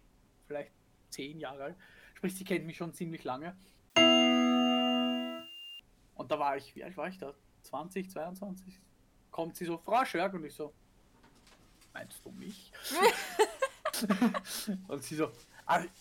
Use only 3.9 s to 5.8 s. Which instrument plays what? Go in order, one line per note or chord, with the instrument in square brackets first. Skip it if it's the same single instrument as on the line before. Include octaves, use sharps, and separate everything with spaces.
[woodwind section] B3 [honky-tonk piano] E4 C7 [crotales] F7